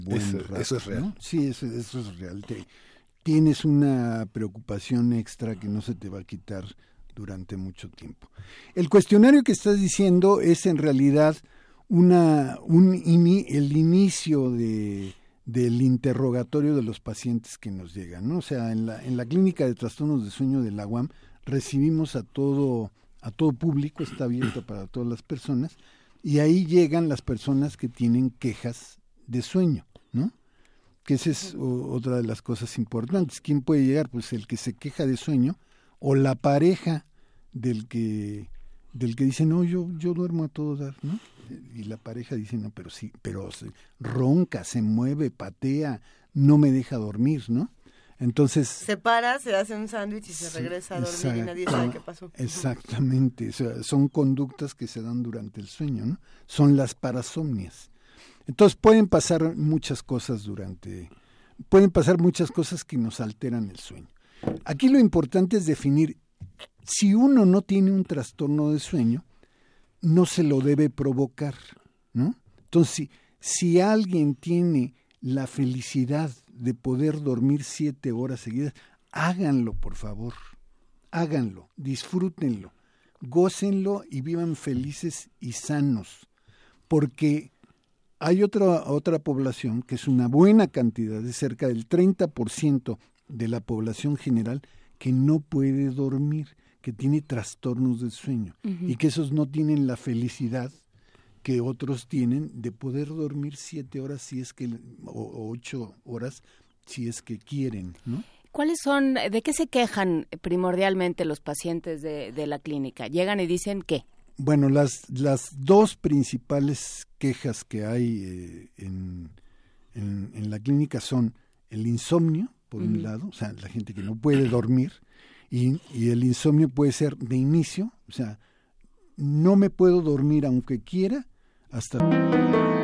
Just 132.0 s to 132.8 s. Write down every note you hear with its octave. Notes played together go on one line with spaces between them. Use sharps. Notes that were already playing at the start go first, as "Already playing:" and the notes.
Already playing: E3 G3 D#4
C4
B3 D#4
A3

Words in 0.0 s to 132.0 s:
buen eso, rato. Eso es real. Sí, eso, eso es real. tienes una preocupación extra que no se te va a quitar durante mucho tiempo. El cuestionario que estás diciendo es en realidad una, un el inicio de, del interrogatorio de los pacientes que nos llegan. ¿no? O sea, en la, en la clínica de trastornos de sueño de la UAM recibimos a todo, a todo público, está abierto para todas las personas, y ahí llegan las personas que tienen quejas de sueño, ¿no? que esa es otra de las cosas importantes. ¿Quién puede llegar? Pues el que se queja de sueño o la pareja del que del que dice no yo yo duermo a todo dar no y la pareja dice no pero sí pero ronca se mueve patea no me deja dormir no entonces se para se hace un sándwich y se regresa a dormir y nadie sabe qué pasó. exactamente son conductas que se dan durante el sueño no son las parasomnias. Entonces pueden pasar muchas cosas durante pueden pasar muchas cosas que nos alteran el sueño aquí lo importante es definir si uno no tiene un trastorno de sueño, no se lo debe provocar, ¿no? Entonces, si, alguien tiene la felicidad de poder dormir siete horas seguidas, háganlo, por favor. Háganlo, disfrútenlo, gócenlo y vivan felices y sanos. Porque hay otra, otra población, que es una buena cantidad, de cerca del 30% de la población general, que no puede dormir que tiene trastornos del sueño y que esos no tienen la felicidad que otros tienen de poder dormir siete horas si es que o ocho horas si es que quieren, ¿no? ¿Cuáles son, de qué se quejan primordialmente los pacientes de, de la clínica? ¿Llegan y dicen qué? Bueno, las, las dos principales quejas que hay eh, en, en, la clínica son el insomnio, por un lado, o sea, la gente que no puede dormir, y, el insomnio puede ser de inicio, o sea, no me puedo dormir aunque quiera hasta